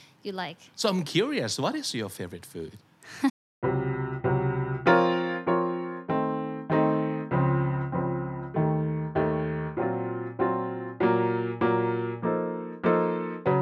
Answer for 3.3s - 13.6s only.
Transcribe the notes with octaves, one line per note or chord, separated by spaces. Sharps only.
C#2 C3 F#3
C#2 C3 F#3
F3 C4 F4 A#4 C#5
F3 C4 F4 A#4 C#5
D#3 A3 C4 D#4
D#3 A3 C4 D#4
C#2 C#3 F3 C4
C#2 C#3 F3 C4
D#2 D#3 A3
D#2 D#3 A3
A#2 F#3 C4 F4
A#2 F#3 C4 F4
A#2 F#3 A#3
A#2 F#3 A#3
F3 A#3 D#4 A4 C5
F3 A#3 D#4 A4 C5
C#3 F#3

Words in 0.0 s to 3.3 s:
you like. So I'm curious, what is your favorite food?